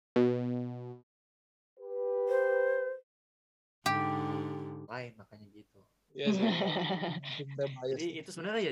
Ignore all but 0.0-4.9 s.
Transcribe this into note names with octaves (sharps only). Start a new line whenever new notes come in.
B2
G4 B4
C5
G#2 D3 G4